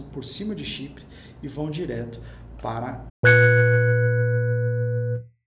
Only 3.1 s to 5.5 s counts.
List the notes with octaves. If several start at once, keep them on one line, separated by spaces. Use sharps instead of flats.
A#2 B4 F#6 G#6 C#7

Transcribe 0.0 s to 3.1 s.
por cima de Chipre e vão direto para